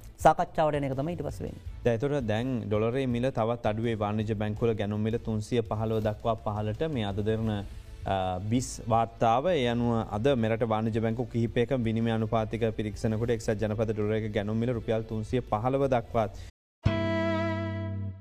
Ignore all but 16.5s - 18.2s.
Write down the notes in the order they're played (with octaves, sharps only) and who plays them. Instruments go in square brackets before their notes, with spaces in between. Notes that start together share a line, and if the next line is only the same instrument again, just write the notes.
[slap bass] G2 A#3 [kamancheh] E4